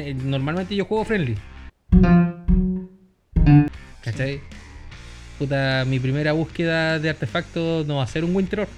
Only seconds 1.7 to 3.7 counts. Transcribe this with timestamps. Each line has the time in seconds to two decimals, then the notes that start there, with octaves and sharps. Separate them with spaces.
1.92 F#3
2.03 F3
2.48 F#3
3.36 D#3
3.46 D3